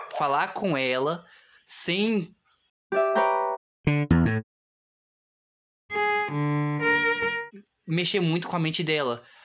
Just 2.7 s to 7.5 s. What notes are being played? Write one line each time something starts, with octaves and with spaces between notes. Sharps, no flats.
G4 D5 E5
B4 C#5 D5 G5 A#5
D3
E2
A2
G#4
D3
A#4